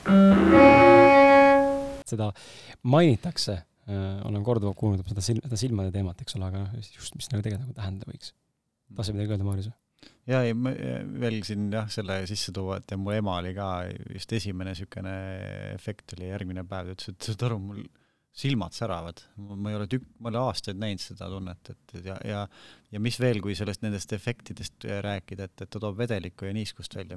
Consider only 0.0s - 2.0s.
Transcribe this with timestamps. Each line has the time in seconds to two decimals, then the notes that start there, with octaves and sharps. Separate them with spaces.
0.08 G3
0.31 E2
0.53 A#2 C#4
0.76 A#2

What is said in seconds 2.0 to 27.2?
et seda mainitakse äh,, olen korduvalt kuulnud seda silm, seda silmade teemat, eks ole, aga noh, just, mis nagu tegelikult nagu tähendada võiks. tahtsid midagi öelda, Maarjus? ja ei, ma veel siin jah, selle sisse tuua, et ja mu ema oli ka just esimene niisugune efekt oli järgmine päev, ta ütles, et saad aru, mul silmad säravad, ma ei ole tükk, ma olen aastaid näinud seda tunnet, et ja, ja ja mis veel, kui sellest nendest efektidest rääkida, et, et ta toob vedelikku ja niiskust välja,